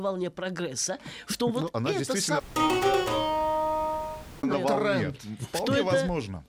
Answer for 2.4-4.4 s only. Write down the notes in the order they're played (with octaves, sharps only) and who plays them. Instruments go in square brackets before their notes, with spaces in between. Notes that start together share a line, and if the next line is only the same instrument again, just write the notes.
[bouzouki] D#3 D#4
F#4
F#3 C4 G4
F#4
A2 D#4